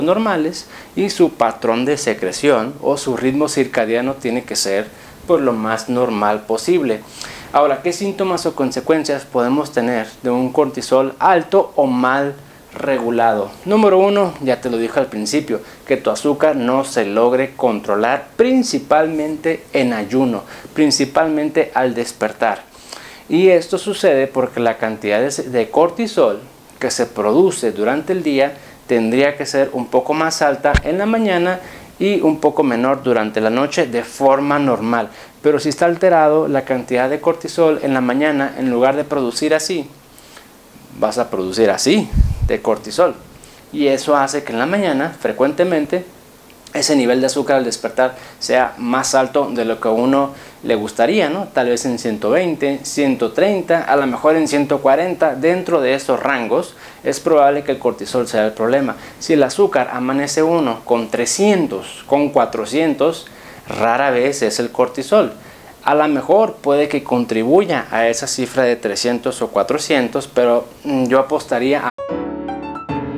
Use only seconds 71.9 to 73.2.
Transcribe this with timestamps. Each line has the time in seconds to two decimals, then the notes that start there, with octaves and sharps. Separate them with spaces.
71.98 C#5
72.09 D2 D3 F#3 C#4 E4 B4
72.48 G5
72.63 A5
72.75 E6
72.89 E1 D2 C#3 A5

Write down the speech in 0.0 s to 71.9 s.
normales y su patrón de secreción o su ritmo circadiano tiene que ser por lo más normal posible. Ahora, ¿qué síntomas o consecuencias podemos tener de un cortisol alto o mal regulado? Número uno, ya te lo dije al principio, que tu azúcar no se logre controlar principalmente en ayuno, principalmente al despertar. Y esto sucede porque la cantidad de cortisol que se produce durante el día tendría que ser un poco más alta en la mañana y un poco menor durante la noche de forma normal. Pero si está alterado la cantidad de cortisol en la mañana, en lugar de producir así, vas a producir así de cortisol. Y eso hace que en la mañana frecuentemente ese nivel de azúcar al despertar sea más alto de lo que a uno le gustaría, ¿no? Tal vez en 120, 130, a lo mejor en 140, dentro de esos rangos es probable que el cortisol sea el problema. Si el azúcar amanece uno con 300, con 400, rara vez es el cortisol. A lo mejor puede que contribuya a esa cifra de 300 o 400, pero mm, yo apostaría